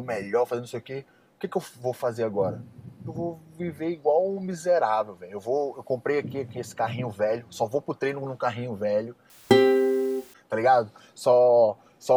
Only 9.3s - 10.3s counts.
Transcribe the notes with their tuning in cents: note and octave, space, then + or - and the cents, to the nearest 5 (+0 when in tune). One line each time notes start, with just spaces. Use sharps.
C4 +0 G4 +15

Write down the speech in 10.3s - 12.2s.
tá ligado? Só, só